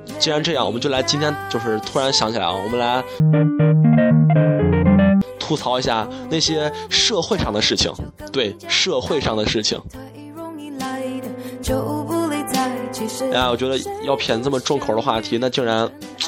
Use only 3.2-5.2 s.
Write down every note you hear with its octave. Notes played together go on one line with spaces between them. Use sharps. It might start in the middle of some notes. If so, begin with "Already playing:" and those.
Already playing: D#3
D4 A#4 D5
D#3 A#4 D5
A#3
F5
C5 D#5
D#3
F5
D3 C5 D#5
F2 G#4
A#4
G3 C5
D5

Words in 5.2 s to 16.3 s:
吐槽一下那些社会上的事情。对，社会上的事情。哎呀，我觉得要偏这么重口的话题，那竟然